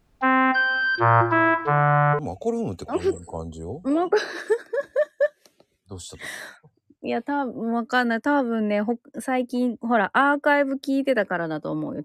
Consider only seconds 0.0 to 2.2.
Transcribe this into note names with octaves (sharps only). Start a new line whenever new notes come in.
C4
G6
A#2
E4
D3